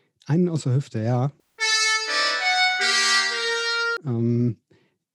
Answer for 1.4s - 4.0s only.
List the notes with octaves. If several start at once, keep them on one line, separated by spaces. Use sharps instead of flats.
A4
C#4 D#4 E4 B4 D5
F#5
A#3 G4
A#4